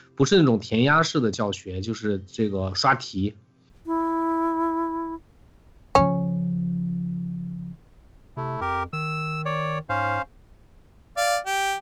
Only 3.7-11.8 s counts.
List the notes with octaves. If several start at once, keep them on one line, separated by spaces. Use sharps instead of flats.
E4
C#3 F3 C#4
C3 A3 E4
F2 G4 A#4
D#3 E6
C#5 D5
G#2 C#4 C5 F5
D5 F5
G4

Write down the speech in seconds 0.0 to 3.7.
不是那种填鸭式的教学，就是这个刷题，